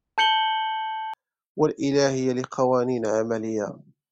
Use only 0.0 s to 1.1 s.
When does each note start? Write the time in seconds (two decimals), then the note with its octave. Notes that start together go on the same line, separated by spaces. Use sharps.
0.18 A5 G6 C#7 F#7 G7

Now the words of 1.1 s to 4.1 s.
والإلهية لقوانين عملية